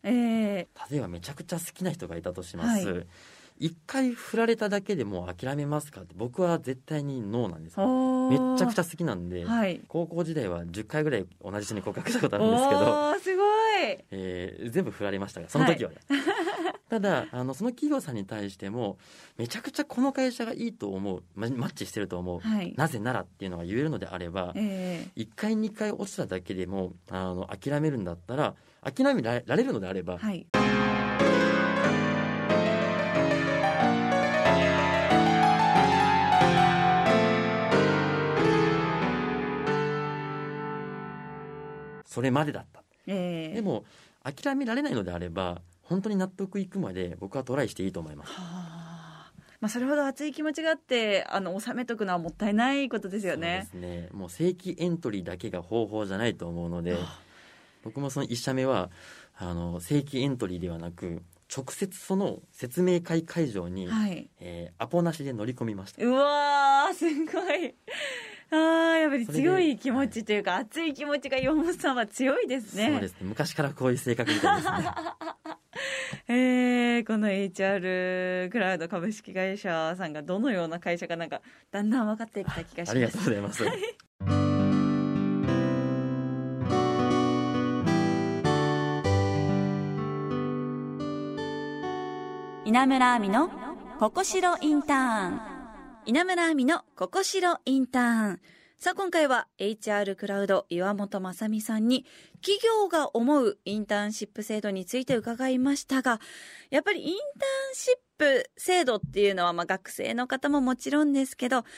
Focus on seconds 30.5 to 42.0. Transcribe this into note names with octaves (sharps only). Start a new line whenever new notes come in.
C#2 B2 G#3 C4 C5
A2 F3 G#3 C#4 C#5
C5
B4
C5
C#5
G2 D#3 G#3 B3 D5
G#2 F3 A3 C4 D#4 D#5
E5
D5
D5
F#2 C#3 E3 D#5
D5
C#5
G5
A#2 F3 A#3 D4 F#5
C#5
D5
D#5
F2 C#3 F3 E5
D#5
D5
E5
A2 E3 A3 D4 F#5
G5
G#5
A5
F2 C#3 F#3 G5
G#5
A5
G#5
F#5
D2 C3 F3 G5
F#5
A#2 F3 A3 C4 E5
G2 D3 G3 C4 D#4 A#4
C#2 C3 E3 G#4
A4
G#4
D2 D3 F#3 B3 D4
D3 G3 A4